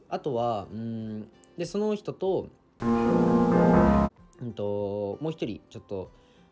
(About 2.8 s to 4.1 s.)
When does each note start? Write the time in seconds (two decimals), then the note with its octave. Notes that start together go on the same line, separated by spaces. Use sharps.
2.82 A#2
3.05 F3 G#3 B3
3.28 A#2
3.52 F3 G#3 B3
3.73 C#2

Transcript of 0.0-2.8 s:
あとはうんでその人と,、